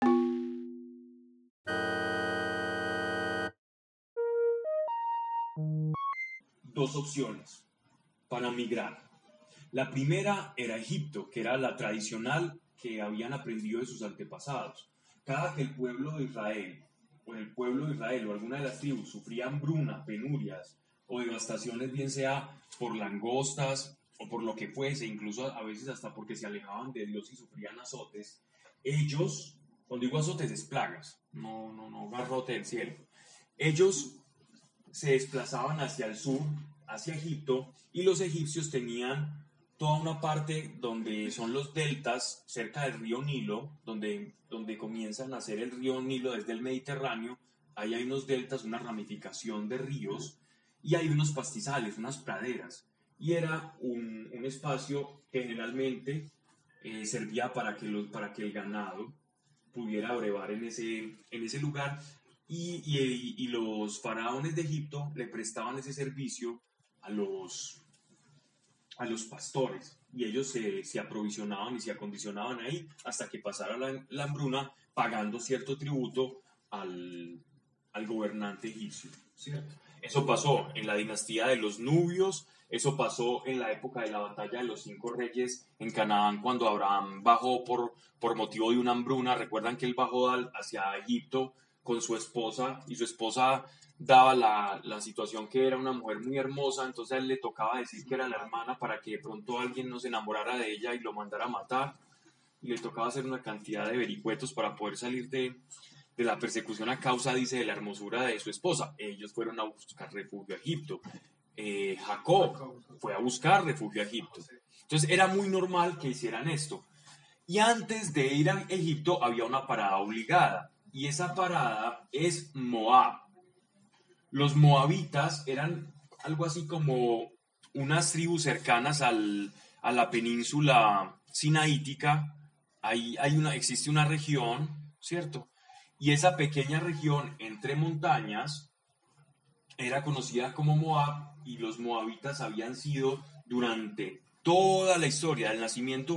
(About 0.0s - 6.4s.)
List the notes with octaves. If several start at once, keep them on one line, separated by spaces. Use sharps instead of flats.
B3 F4
F#2 A2 D#5 F#6 G6
A#4
D#5
A#5
D#3
C#6
C7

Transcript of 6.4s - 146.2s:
dos opciones para migrar. La primera era Egipto, que era la tradicional que habían aprendido de sus antepasados. Cada que el pueblo de Israel o el pueblo de Israel o alguna de las tribus sufría hambruna, penurias o devastaciones, bien sea por langostas o por lo que fuese, incluso a veces hasta porque se alejaban de Dios y sufrían azotes, ellos, cuando digo azotes es plagas, no, no, no, garrote del cielo, ellos se desplazaban hacia el sur, hacia Egipto, y los egipcios tenían toda una parte donde son los deltas cerca del río Nilo, donde, donde comienza a nacer el río Nilo desde el Mediterráneo. Ahí hay unos deltas, una ramificación de ríos, y hay unos pastizales, unas praderas. Y era un, un espacio que generalmente eh, servía para que, los, para que el ganado pudiera brevar en ese, en ese lugar. Y, y los faraones de Egipto le prestaban ese servicio a los, a los pastores y ellos se, se, aprovisionaban y se acondicionaban ahí hasta que pasara la, hambruna pagando cierto tributo al, al gobernante egipcio, ¿cierto? Eso pasó en la dinastía de los Nubios, eso pasó en la época de la batalla de los cinco reyes en Canaán, cuando Abraham bajó por, por motivo de una hambruna. Recuerdan que él bajó hacia Egipto con su esposa y su esposa daba la, la, situación que era una mujer muy hermosa, entonces él le tocaba decir que era la hermana para que de pronto alguien no se enamorara de ella y lo mandara a matar. Y le tocaba hacer una cantidad de vericuetos para poder salir de, de la persecución a causa, dice, de la hermosura de su esposa. Ellos fueron a buscar refugio a Egipto. Eh, Jacob fue a buscar refugio a Egipto. Entonces era muy normal que hicieran esto. Y antes de ir a Egipto había una parada obligada. Y esa parada es Moab. Los moabitas eran algo así como unas tribus cercanas al, a la península sinaítica. Ahí hay una, existe una región, ¿cierto? Y esa pequeña región entre montañas era conocida como Moab y los moabitas habían sido durante toda la historia del nacimiento